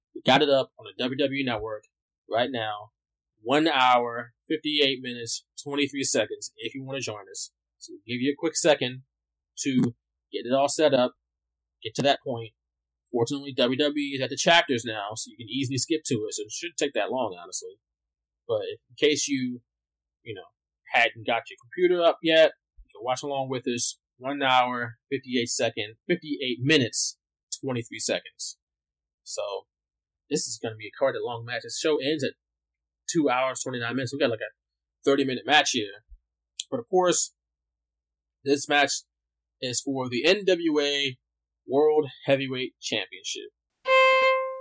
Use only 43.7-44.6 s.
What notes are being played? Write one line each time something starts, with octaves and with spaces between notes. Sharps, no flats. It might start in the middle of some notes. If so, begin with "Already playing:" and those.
C5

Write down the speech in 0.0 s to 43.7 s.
We got it up on the WWE Network right now. One hour, 58 minutes, 23 seconds, if you want to join us. So we'll give you a quick second to get it all set up, get to that point Fortunately, WWE is at the chapters now, so you can easily skip to it. So it shouldn't take that long, honestly. But in case you, you know, hadn't got your computer up yet, you can watch along with us. One hour, 58 second, 58 minutes, 23 seconds. So this is going to be a quite a long match. The show ends at two hours, 29 minutes. We got like a 30 minute match here. But of course, this match is for the NWA World Heavyweight Championship.